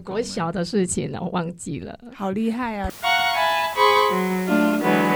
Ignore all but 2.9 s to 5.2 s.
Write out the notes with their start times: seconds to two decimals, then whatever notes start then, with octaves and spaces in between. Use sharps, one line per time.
3.02 F5 F#5 A#5 C#6 F#6
3.35 E5 G#5 A5 B5
3.76 G#4 C5 B5 C#6 D6
4.10 F#3
4.47 A3 D4 F4
4.82 D3 E3 F#3 G#3 B3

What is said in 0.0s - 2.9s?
国小的事情了，我忘记了。好厉害啊！